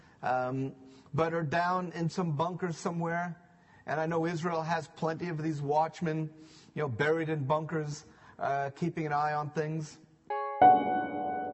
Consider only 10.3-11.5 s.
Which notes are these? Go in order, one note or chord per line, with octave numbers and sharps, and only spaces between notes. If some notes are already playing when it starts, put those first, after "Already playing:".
Already playing: G#4 C#5 G#5
F#5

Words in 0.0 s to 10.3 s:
um, but are down in some bunkers somewhere. And I know Israel has plenty of these watchmen, you know, buried in bunkers, uh, keeping an eye on things.